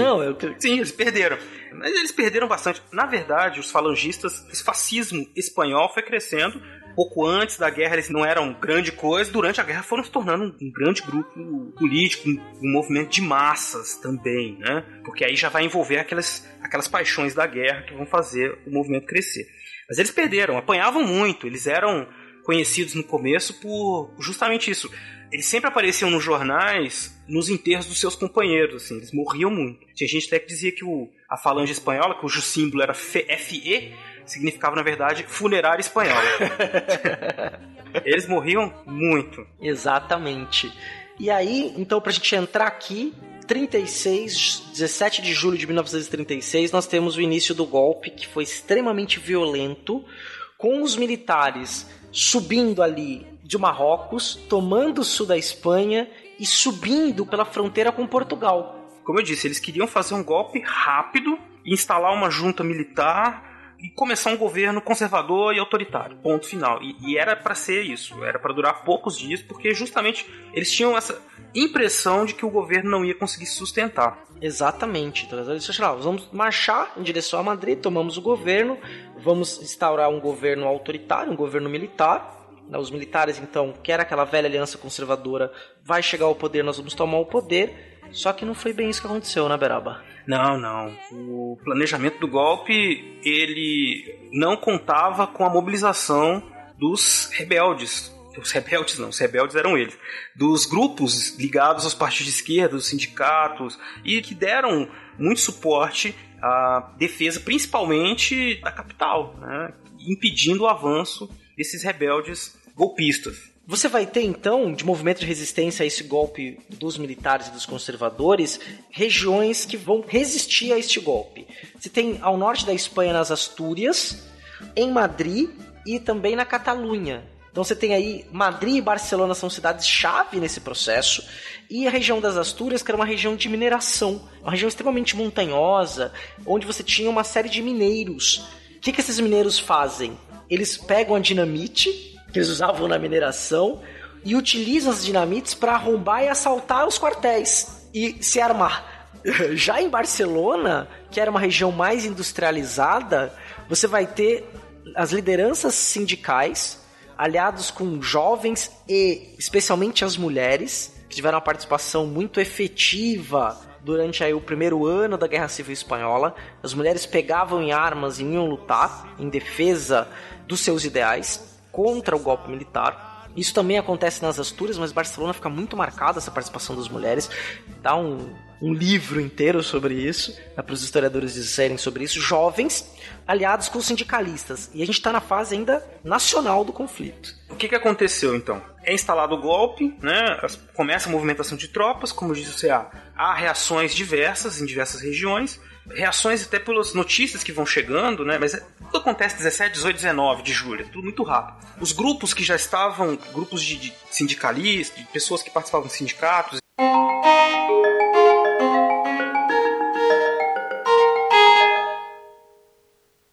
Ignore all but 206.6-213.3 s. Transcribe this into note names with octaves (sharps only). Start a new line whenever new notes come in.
C4 G5
A#5
G5
D#4 A#5
A#5
G5
G#4
D#5
G#5
F4 G#4
G#5
D#5
C4 C#6
F5
G#5
C#4 C#6
C5
G#5
D#4 A#4
D#4
D#4
D#4 A#4
D#5
D#5
G5
C5
C5
A#4 C6
G5
G5
G#4 A#5
A#5
D#5
D#5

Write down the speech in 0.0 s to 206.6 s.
Não, eu. Sim, eles perderam. Mas eles perderam bastante. Na verdade, os falangistas, esse fascismo espanhol foi crescendo pouco antes da guerra eles não eram grande coisa, durante a guerra foram se tornando um grande grupo político, um, movimento de massas também, né? Porque aí já vai envolver aquelas, aquelas paixões da guerra que vão fazer o movimento crescer. Mas eles perderam, apanhavam muito, eles eram conhecidos no começo por justamente isso. Eles sempre apareciam nos jornais nos enterros dos seus companheiros, assim, eles morriam muito. Tinha gente até que dizia que o, a falange espanhola, cujo símbolo era FE, significava, na verdade, funerária espanhola. eles morriam muito. Exatamente. E aí, então, pra gente entrar aqui, 36, 17 de julho de 1936, nós temos o início do golpe, que foi extremamente violento, com os militares subindo ali de Marrocos, tomando o sul da Espanha e subindo pela fronteira com Portugal. Como eu disse, eles queriam fazer um golpe rápido, instalar uma junta militar e começar um governo conservador e autoritário. Ponto final. E, e era para ser isso. Era para durar poucos dias, porque justamente eles tinham essa impressão de que o governo não ia conseguir se sustentar. Exatamente. Então, eles vamos marchar em direção a Madrid, tomamos o governo, vamos instaurar um governo autoritário, um governo militar. Os militares, então, que era aquela velha aliança conservadora, vai chegar ao poder, nós vamos tomar o poder. Só que não foi bem isso que aconteceu, né, Beraba? Não, não. O planejamento do golpe, ele não contava com a mobilização dos rebeldes. Os rebeldes não, os rebeldes eram eles. Dos grupos ligados aos partidos de esquerda, dos sindicatos, e que deram muito suporte à defesa, principalmente da capital, né, impedindo o avanço desses rebeldes golpistas. Você vai ter então, de movimento de resistência a esse golpe dos militares e dos conservadores, regiões que vão resistir a este golpe. Você tem ao norte da Espanha, nas Astúrias, em Madrid e também na Catalunha. Então você tem aí Madrid e Barcelona são cidades-chave nesse processo, e a região das Astúrias, que era uma região de mineração, uma região extremamente montanhosa, onde você tinha uma série de mineiros. O que, que esses mineiros fazem? Eles pegam a dinamite que eles usavam na mineração e utilizam as dinamites para arrombar e assaltar os quartéis e se armar. Já em Barcelona, que era uma região mais industrializada, você vai ter as lideranças sindicais aliados com jovens e especialmente as mulheres que tiveram uma participação muito efetiva durante aí o primeiro ano da Guerra Civil Espanhola. As mulheres pegavam em armas e iam lutar em defesa dos seus ideais contra o golpe militar. Isso também acontece nas Astúrias, mas Barcelona fica muito marcada essa participação das mulheres. Dá um, um livro inteiro sobre isso, para os historiadores dizerem sobre isso. Jovens aliados com sindicalistas. E a gente está na fase ainda nacional do conflito. O que, que aconteceu então? É instalado o golpe, né? começa a movimentação de tropas, como disse o CA. Há reações diversas em diversas regiões reações até pelas notícias que vão chegando, né? Mas é, tudo acontece 17, 18, 19 de julho, é tudo muito rápido. Os grupos que já estavam, grupos de, de sindicalistas, de pessoas que participavam de sindicatos